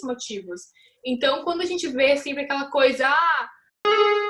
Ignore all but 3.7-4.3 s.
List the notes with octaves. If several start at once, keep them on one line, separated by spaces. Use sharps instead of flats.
G#4
A4
G#4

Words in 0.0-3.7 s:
motivos. Então, quando a gente vê sempre aquela coisa, ah,